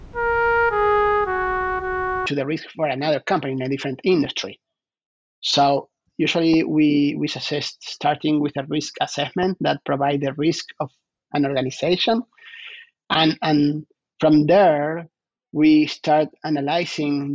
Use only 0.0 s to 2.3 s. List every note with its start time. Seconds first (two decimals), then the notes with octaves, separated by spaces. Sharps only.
0.16 A#4
0.71 G#4
1.27 F#4
1.82 F#4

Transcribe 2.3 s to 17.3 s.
to the risk for another company in a different industry. So usually we, we suggest starting with a risk assessment that provide the risk of an organization. And, and from there, we start analyzing